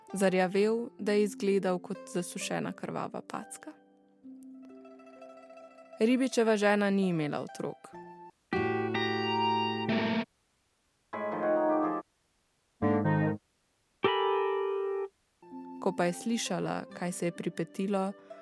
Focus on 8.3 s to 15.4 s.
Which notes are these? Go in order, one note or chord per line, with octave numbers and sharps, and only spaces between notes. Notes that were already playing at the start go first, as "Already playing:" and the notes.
A2 F#4 G4
G4 A#5
A3 A#3
A2 G#3 G#5 B5
D#3 F3 C6
C#5 F#5 G5
D#4
G4 A4 D6
F3 G#4 A4
G#2 D3 A#3
F2 D#3 D#4
G4 A4 A#4 G#5 B5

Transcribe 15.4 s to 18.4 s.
Ko pa je slišala, kaj se je pripetilo,